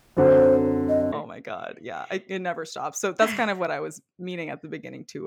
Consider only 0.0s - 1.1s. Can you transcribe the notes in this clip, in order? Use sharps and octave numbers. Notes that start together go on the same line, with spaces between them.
F#2 D3 F#3 C4 C5
D#5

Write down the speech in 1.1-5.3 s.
Oh my god, yeah, I, it never stops. So that's kind of what I was meaning at the beginning too.